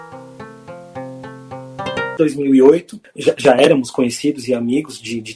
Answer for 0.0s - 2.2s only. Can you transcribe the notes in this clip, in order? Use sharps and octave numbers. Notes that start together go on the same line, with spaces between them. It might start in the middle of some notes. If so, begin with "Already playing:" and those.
Already playing: E3 A#4
C3
A3
F3
C3
A3
C3
G3
C5
A#4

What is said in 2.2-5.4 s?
2008, já, já éramos conhecidos e amigos de, de